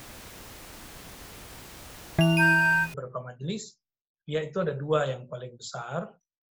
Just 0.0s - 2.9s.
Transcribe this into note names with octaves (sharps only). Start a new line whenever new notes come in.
E3 F7
A#5 G6 D#7